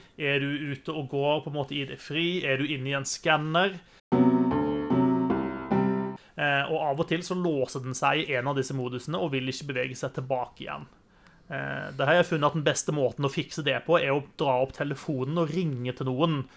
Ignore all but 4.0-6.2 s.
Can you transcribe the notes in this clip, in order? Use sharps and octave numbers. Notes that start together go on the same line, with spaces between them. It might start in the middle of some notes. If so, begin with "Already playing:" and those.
C3 F#3 B3
D2
C3 F#3
C2
C3 G3 C4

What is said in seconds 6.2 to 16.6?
Eh, Og av og til så låser den seg i en av disse modusene og vil ikke bevege seg tilbake igjen. Eh, Der har jeg funnet at den beste måten å fikse det på, er å dra opp telefonen og ringe til noen.